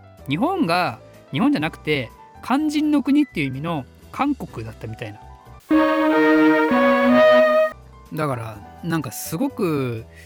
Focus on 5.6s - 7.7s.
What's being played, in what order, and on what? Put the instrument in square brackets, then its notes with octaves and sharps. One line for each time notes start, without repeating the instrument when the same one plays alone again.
[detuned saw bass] D#4 [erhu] C#5
[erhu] A#4
[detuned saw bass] B3 [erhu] C#5
[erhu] D#5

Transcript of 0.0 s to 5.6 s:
日本が日本じゃなくて肝心の国っていう意味の韓国だったみたいな。